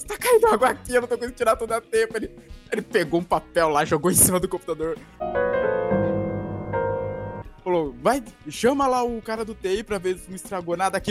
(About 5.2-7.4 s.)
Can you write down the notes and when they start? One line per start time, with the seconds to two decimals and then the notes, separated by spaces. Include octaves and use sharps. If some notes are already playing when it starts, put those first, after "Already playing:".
Already playing: A#1 A#2 F#3 D#5 F5 F#5
5.35 B4 C#5
5.53 C5
5.63 A4 B4
5.90 G#1 G2 E3 A#4 C5
6.73 A#4 C5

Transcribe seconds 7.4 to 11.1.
Falou, vai, chama lá o cara do TI pra ver se não estragou nada aqui,